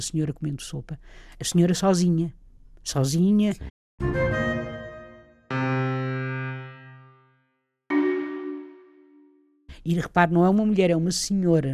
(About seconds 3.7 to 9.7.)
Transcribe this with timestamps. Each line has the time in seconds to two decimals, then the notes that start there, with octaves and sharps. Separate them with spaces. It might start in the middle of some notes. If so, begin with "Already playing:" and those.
4.00 C2 D3 F4
4.14 G#1 D2 C5
4.31 A#2 D#5
5.50 C3
7.90 D4 F#4